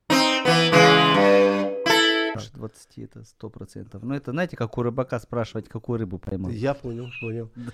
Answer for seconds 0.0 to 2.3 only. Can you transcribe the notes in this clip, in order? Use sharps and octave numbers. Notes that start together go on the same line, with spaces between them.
C4 D#4
E3 B3
C#3 E3 G#3
G2
E4 A4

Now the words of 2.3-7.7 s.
больше 20 это 100%. Ну, это, знаете, как у рыбака спрашивать, какую рыбу поймал. Я понял, понял.